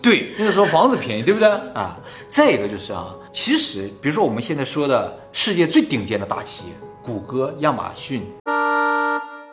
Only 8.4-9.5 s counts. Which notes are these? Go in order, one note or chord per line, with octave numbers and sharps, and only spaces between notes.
D4 A#4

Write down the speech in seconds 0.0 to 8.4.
对，那个时候房子便宜，对不对啊？再一个就是啊，其实比如说我们现在说的世界最顶尖的大企业。谷歌、亚马逊、